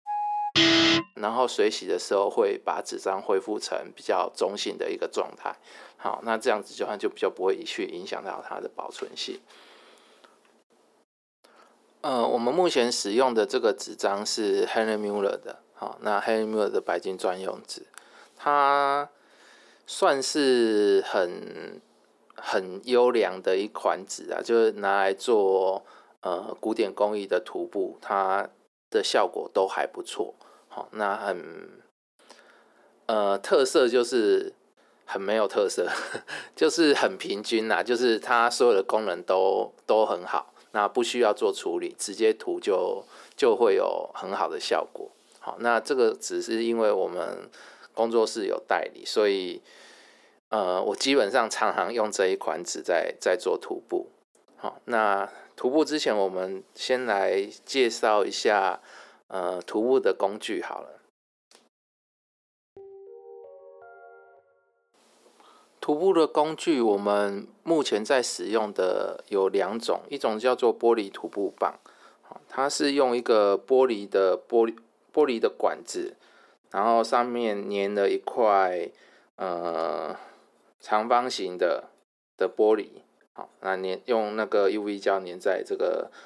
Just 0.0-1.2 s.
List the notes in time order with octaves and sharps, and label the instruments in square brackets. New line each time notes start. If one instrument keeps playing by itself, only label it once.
[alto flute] G#5
[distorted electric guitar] D3 G#3 [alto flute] E4